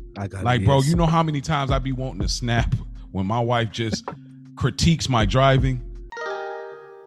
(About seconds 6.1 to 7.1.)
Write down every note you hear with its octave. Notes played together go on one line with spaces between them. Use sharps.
G4 A#4 D#5 G#5 A#5